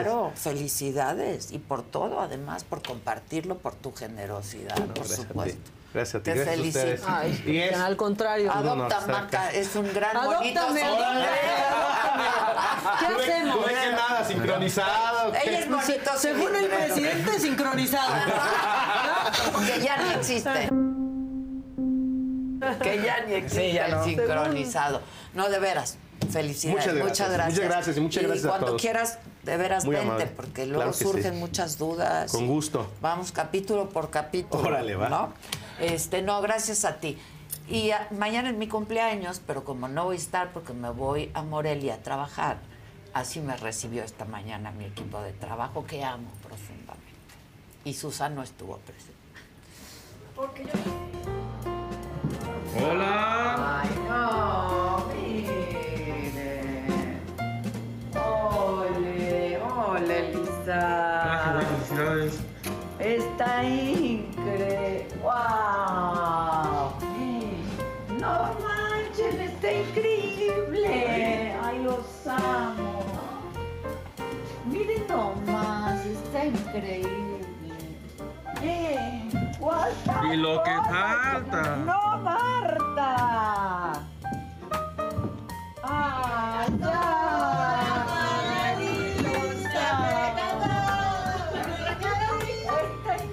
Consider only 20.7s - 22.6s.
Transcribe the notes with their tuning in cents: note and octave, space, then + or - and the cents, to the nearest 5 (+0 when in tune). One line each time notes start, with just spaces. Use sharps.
C4 +15
C4 -10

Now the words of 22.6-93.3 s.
que ya ni existe Sí, ya no. el sincronizado. No, de veras. Felicidades. Muchas gracias. Muchas gracias. Muchas gracias y muchas gracias a cuando todos. quieras, de veras, Muy vente, amable. porque luego Claro que sí. surgen muchas dudas. Con gusto. Vamos capítulo por capítulo. Órale, va. ¿no? Este, no, gracias a ti. Y a- mañana es mi cumpleaños, pero como no voy a estar porque me voy a Morelia a trabajar, así me recibió esta mañana mi equipo de trabajo que amo profundamente. Y Susana no estuvo presente. Porque yo Hola. Ay, no, Lisa. Felicidades. Está increíble. ¡Wow! No manchen, está increíble. Ay, los amo. Miren nomás, está increíble. Eh, ¿cuánta Y lo que falta. No, Marta. Ah, ya.